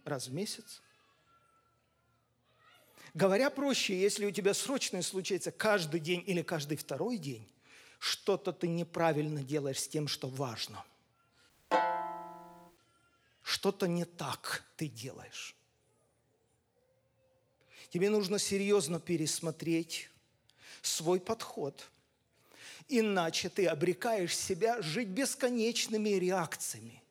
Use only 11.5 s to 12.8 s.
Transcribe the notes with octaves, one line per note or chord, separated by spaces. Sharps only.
F3 E4 C5 F#5